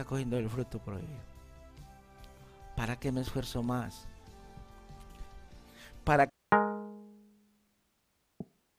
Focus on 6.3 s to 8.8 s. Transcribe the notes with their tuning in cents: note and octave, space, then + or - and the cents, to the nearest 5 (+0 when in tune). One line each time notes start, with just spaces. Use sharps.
G#3 +0 A#4 +0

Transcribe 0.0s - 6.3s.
cogiendo el fruto prohibido. ¿Para qué me esfuerzo más? ¿Para